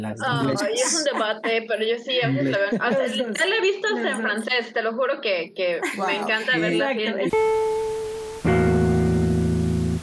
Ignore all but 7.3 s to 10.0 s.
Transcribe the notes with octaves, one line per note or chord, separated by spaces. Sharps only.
A4
E2 A2 A#3 E4 F#4 F5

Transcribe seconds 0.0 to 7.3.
las oh, es un debate, pero yo sí a veces la veo. ya la he visto en francés, te lo juro que, que me encanta verla. Y